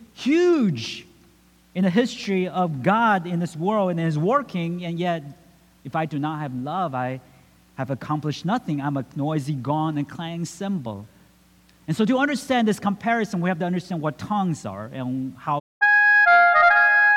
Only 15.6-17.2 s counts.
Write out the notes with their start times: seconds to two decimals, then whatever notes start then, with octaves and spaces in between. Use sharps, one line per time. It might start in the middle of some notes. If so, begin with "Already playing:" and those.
15.82 G#5
16.27 F5
16.55 D#5
16.63 F5
16.70 G#5